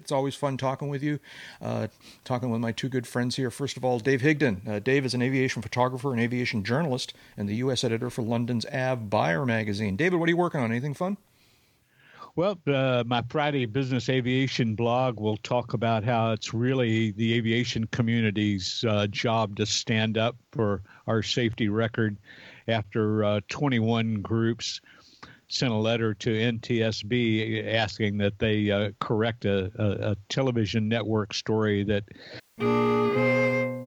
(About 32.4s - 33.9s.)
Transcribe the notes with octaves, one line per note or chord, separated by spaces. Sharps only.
A#2 D4 G#4
B2 C5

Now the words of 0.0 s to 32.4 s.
It's always fun talking with you, uh, talking with my two good friends here. First of all, Dave Higdon. Uh, Dave is an aviation photographer and aviation journalist and the U.S. editor for London's Av Buyer magazine. David, what are you working on? Anything fun? Well, uh, my Friday Business Aviation blog will talk about how it's really the aviation community's uh, job to stand up for our safety record after uh, 21 groups sent a letter to NTSB asking that they uh, correct a, a, a, television network story that